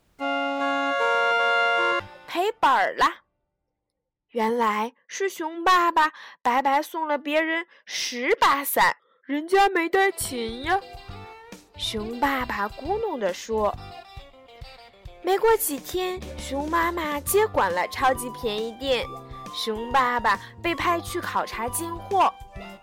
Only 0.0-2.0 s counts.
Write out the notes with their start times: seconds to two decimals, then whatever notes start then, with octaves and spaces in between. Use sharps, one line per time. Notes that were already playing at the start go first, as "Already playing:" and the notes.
0.20 C#4 F5
0.60 C#5 F5
1.00 A#4
1.39 C#5
1.78 F4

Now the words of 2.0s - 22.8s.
赔本儿了。原来是熊爸爸白白送了别人十把伞，人家没带钱呀。熊爸爸咕哝地说。没过几天，熊妈妈接管了超级便宜店，熊爸爸被派去考察进货。